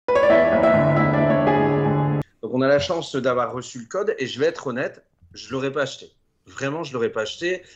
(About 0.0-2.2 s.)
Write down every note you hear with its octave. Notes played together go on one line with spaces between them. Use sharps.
B4
C#5
D5
E2 E4 E5
F#1
E4 E5
D3
E2 E4 E5
D4 D5
F#1
C#5
F#1
G#4 G#5
D3
D3